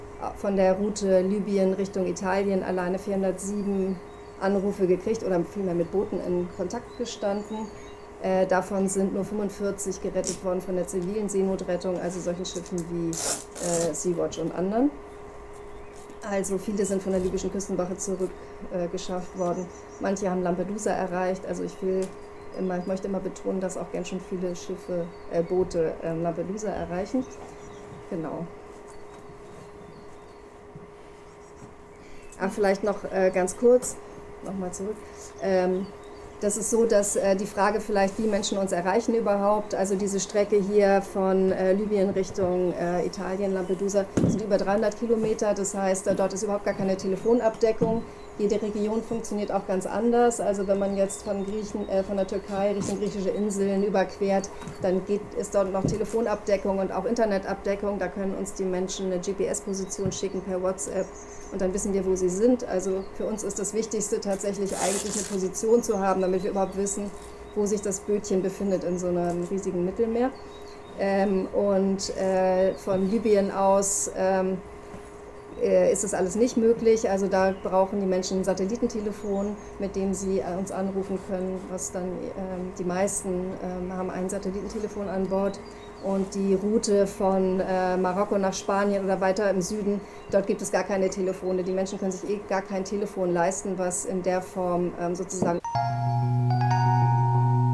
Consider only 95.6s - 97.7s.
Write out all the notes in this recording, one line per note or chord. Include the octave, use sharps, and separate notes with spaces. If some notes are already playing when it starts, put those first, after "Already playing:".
A#5
B2 F5 G#5
B2
B2
B2
B2
B2 F#5
G#5
B2 F#5 A#5
B2
B2
B2
B2
B2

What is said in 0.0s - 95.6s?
von der Route Libyen Richtung Italien alleine 407 Anrufe gekriegt oder vielmehr mit Booten in Kontakt gestanden. Äh, davon sind nur 45 gerettet worden von der zivilen Seenotrettung, also solchen Schiffen wie äh, Sea-Watch und anderen. Also viele sind von der libyschen Küstenwache zurückgeschafft äh, worden. Manche haben Lampedusa erreicht. Also ich will immer, ich möchte immer betonen, dass auch ganz schön viele Schiffe, äh, Boote äh, Lampedusa erreichen. Genau. Ah, vielleicht noch äh, ganz kurz, nochmal zurück. Ähm, das ist so, dass äh, die Frage vielleicht, wie Menschen uns erreichen überhaupt, also diese Strecke hier von äh, Libyen Richtung äh, Italien, Lampedusa, sind über 300 Kilometer. Das heißt, dort ist überhaupt gar keine Telefonabdeckung. Jede Region funktioniert auch ganz anders. Also wenn man jetzt von, Griechen, äh, von der Türkei Richtung griechische Inseln überquert, dann geht, ist dort noch Telefonabdeckung und auch Internetabdeckung. Da können uns die Menschen eine GPS-Position schicken per WhatsApp und dann wissen wir, wo sie sind. Also für uns ist das Wichtigste tatsächlich eigentlich eine Position zu haben, damit wir überhaupt wissen, wo sich das Bötchen befindet in so einem riesigen Mittelmeer. Ähm, und äh, von Libyen aus ähm, äh, ist das alles nicht möglich. Also da brauchen die Menschen ein Satellitentelefon, mit dem sie äh, uns anrufen können, was dann ähm, die meisten ähm, haben ein Satellitentelefon an Bord und die Route von äh, Marokko nach Spanien oder weiter im Süden, dort gibt es gar keine Telefone. Die Menschen können sich eh gar kein Telefon leisten, was in der Form ähm, sozusagen